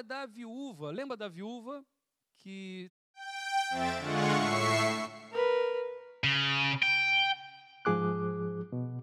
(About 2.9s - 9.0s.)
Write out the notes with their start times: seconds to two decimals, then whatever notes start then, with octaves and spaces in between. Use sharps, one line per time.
3.14 G5
3.70 F2 C4 E5 A6 D7 E7
3.99 D3 G#3 F4 F#5 C#6
4.34 A2 E5 C#6 C7
5.32 A#4 B4
6.24 C#3
6.83 G5
7.85 G#2 F3 G#4 D6 F#6
8.72 B2